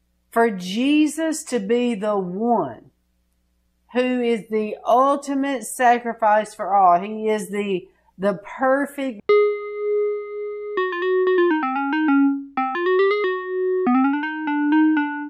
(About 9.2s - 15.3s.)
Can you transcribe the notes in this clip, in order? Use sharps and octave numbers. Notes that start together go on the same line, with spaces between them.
G#4
F#4
F4
F#4
F#4
F4
D#4
C4
C#4
D#4
C#4
C4
F4
F#4
G4
G#4
F#4
B3
C4
C#4
D4
D#4
D4
D#4
D4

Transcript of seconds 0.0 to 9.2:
for Jesus to be the one who is the ultimate sacrifice for all, he is the, the perfect